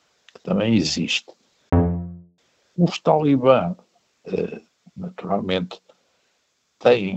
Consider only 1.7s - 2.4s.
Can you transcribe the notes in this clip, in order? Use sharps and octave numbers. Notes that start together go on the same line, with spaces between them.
F2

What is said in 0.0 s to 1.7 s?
que também existe.